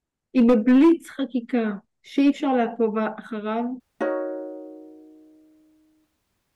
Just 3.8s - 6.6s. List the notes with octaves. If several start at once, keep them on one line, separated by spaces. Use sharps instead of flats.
D#4 F#4 A#4 C#5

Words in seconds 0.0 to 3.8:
היא בבליץ חקיקה שאי אפשר לעקוב אחריו.